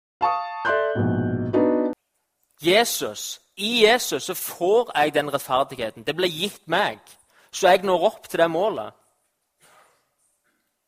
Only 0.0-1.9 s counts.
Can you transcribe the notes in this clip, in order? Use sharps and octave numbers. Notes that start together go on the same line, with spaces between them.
F5 A5 C#6 D#6
A4 D5 E5 C6 F#6 G6
A#1 G#2 B2
B3 D4 D#4 F#4 B4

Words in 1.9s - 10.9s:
Jesus, I Jesus så får jeg den rettferdigheten. Det blir gitt meg, så jeg når opp til det målet.